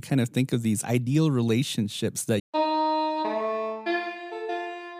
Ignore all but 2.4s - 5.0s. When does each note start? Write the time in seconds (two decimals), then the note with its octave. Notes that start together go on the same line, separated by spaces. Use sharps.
2.54 D#4
3.24 A3
3.86 F4
4.32 A4
4.49 F4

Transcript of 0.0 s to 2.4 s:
kind of think of these ideal relationships that